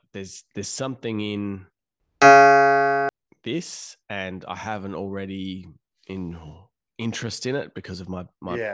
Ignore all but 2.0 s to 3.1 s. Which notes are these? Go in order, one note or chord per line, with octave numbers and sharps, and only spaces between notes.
C#3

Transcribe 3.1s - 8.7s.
this, and I haven't already in interest in it because of my my Yeah.